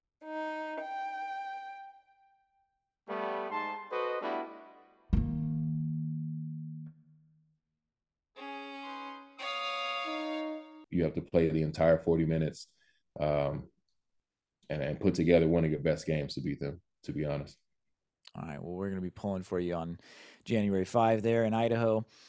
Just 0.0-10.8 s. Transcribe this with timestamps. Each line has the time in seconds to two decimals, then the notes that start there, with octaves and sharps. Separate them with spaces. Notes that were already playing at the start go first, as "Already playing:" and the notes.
0.24 D#4
0.82 G5
3.09 G3 A3 B3
3.51 G#2 A5 C6
3.91 F#4 A4 B4 C5 D#5
4.21 G3 A3 B3 D4 E4 F#4
5.13 D#3 A#3
8.36 C#4 G#4
8.83 D#4 B4 C6
9.39 B3 C#5 F5 D#6
10.06 D#4